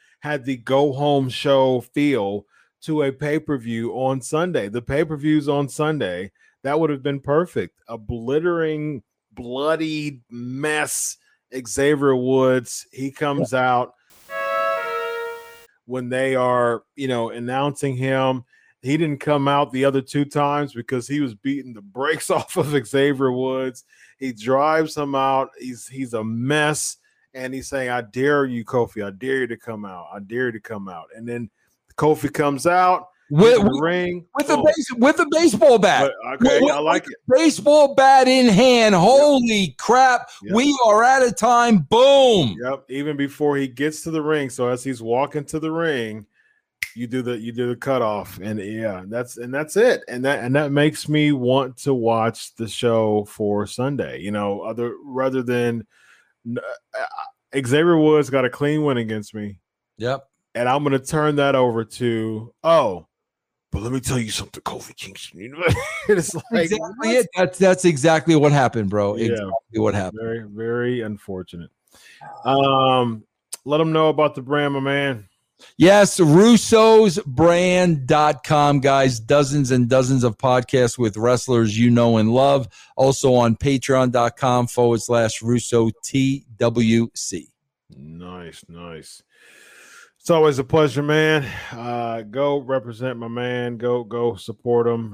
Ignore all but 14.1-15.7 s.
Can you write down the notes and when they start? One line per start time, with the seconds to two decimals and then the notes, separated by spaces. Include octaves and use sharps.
14.31 C#5 E5
14.76 A#4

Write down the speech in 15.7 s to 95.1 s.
when they are, you know, announcing him he didn't come out the other two times because he was beating the brakes off of Xavier Woods. He drives him out. He's he's a mess, and he's saying, "I dare you, Kofi. I dare you to come out. I dare you to come out." And then Kofi comes out with, the ring with a Oh, base, with a baseball bat but- okay, With- I like it. baseball bat in hand holy crap Yep. we are out of time boom Yep. Even before he gets to the ring, so as he's walking to the ring, you do the you do the cutoff, and yeah, that's and that's it, and that and that makes me want to watch the show for Sunday. You know, other rather than uh, Xavier Woods got a clean win against me, yep and I'm going to turn that over to oh. But let me tell you something, Kofi Kingston. You know, it's like exactly it. That's that's exactly what happened, bro. Yeah. Exactly what happened. Very, very unfortunate. Um, let them know about the brand, my man. Yes, russosbrand.com, guys. Dozens and dozens of podcasts with wrestlers you know and love. Also on patreon.com forward slash Russo TWC. Nice, nice. It's always a pleasure, man. Uh, go represent my man. Go, go support him.